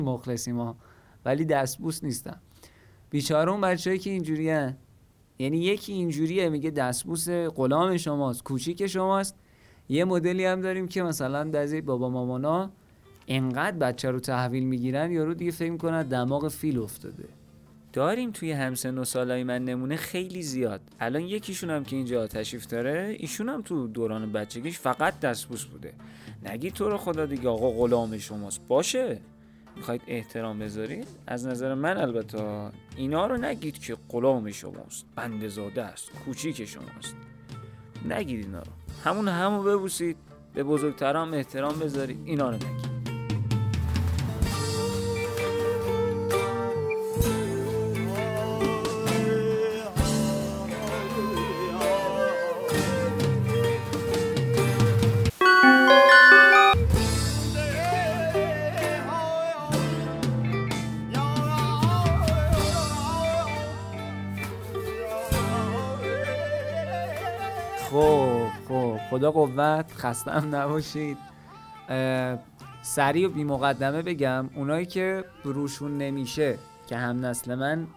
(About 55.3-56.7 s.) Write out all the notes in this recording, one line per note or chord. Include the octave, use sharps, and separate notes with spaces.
F#4 F#6
C4
C#5 C6
F#6 A6
G4
G5 D#6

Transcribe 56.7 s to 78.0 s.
خدا قوت خستم نباشید. سریع و بی مقدمه بگم اونایی که روشون نمیشه که هم نسل من